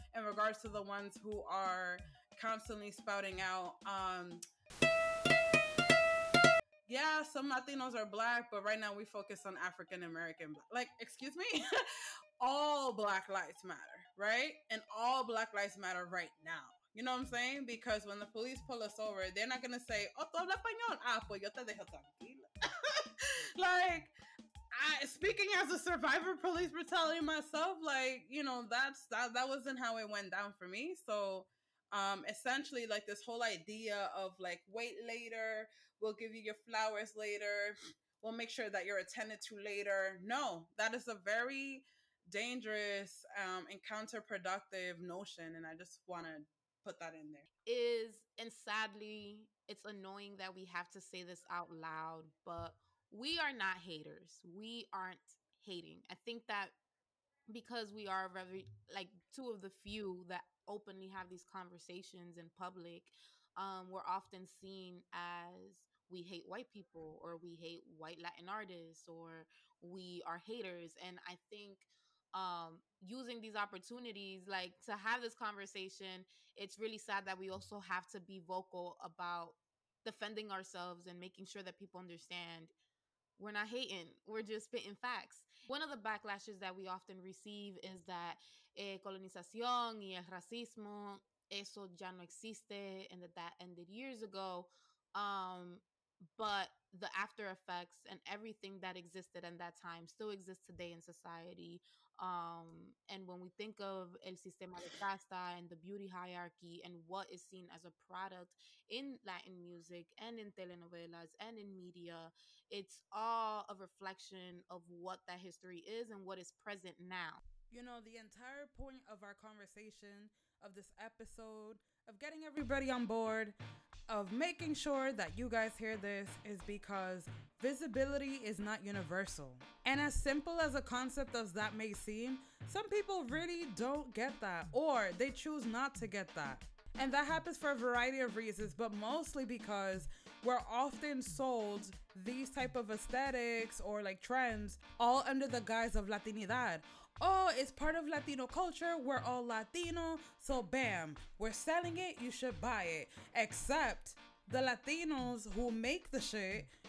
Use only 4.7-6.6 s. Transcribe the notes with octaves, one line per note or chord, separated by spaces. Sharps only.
E5
E5 F5
D#5
F5
E5
F5
E5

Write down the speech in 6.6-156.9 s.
yeah, some Latinos are black, but right now we focus on African American. Like, excuse me, all Black Lives Matter, right? And all Black Lives Matter right now. You know what I'm saying? Because when the police pull us over, they're not gonna say, "Oh, tú hablas español." Ah, pues yo te dejo tranquila. like, I speaking as a survivor, police brutality myself, like you know, that's that that wasn't how it went down for me. So, um, essentially, like this whole idea of like wait later, we'll give you your flowers later, we'll make sure that you're attended to later. No, that is a very dangerous um, and counterproductive notion, and I just want to put that in there. Is and sadly, it's annoying that we have to say this out loud, but we are not haters. We aren't hating. I think that because we are very like two of the few that openly have these conversations in public, um, we're often seen as we hate white people or we hate white Latin artists or we are haters. And I think um using these opportunities like to have this conversation it's really sad that we also have to be vocal about defending ourselves and making sure that people understand we're not hating we're just spitting facts. One of the backlashes that we often receive is that eh, colonización y el racismo eso ya no existe and that that ended years ago. Um but the after effects and everything that existed in that time still exists today in society um and when we think of el sistema de casta and the beauty hierarchy and what is seen as a product in latin music and in telenovelas and in media it's all a reflection of what that history is and what is present now. You know the entire point of our conversation of this episode of getting everybody on board of making sure that you guys hear this is because visibility is not universal. And as simple as a concept as that may seem, some people really don't get that or they choose not to get that. And that happens for a variety of reasons, but mostly because we're often sold these type of aesthetics or like trends all under the guise of Latinidad. Oh, it's part of Latino culture. We're all Latino. So bam, we're selling it. You should buy it. Except the Latinos who make the shit